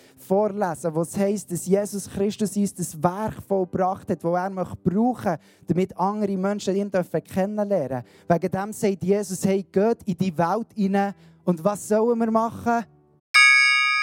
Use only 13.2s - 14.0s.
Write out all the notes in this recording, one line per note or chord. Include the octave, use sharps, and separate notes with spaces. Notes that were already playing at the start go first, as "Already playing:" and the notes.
D#6 G#6 C#7 D7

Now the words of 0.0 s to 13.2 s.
vorlesen, wo es heisst, dass Jesus Christus uns das Werk vollbracht hat, das er möchte brauchen, damit andere Menschen ihn dürfen kennenlernen Wegen dem sagt Jesus, hey, geht in die Welt hinein. Und was sollen wir machen?